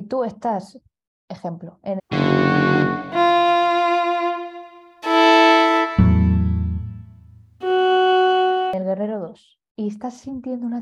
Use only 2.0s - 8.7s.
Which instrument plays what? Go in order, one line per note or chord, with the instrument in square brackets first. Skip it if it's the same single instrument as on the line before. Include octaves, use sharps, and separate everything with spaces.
[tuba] F#1 [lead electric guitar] D3 [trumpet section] F#4
[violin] F4
E4 A4
[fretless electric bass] E2 A2 F#3
[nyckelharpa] F#4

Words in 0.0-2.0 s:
tú estás, ejemplo, en